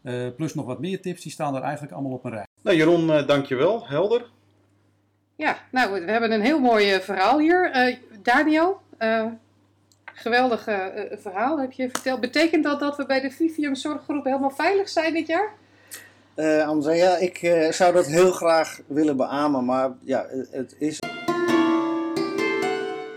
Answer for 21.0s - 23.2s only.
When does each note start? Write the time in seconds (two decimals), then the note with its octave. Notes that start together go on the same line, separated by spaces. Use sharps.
21.03 F5
21.28 F4
21.48 D4 E4 C#5
22.16 G4
22.38 A4 C5
22.62 F#5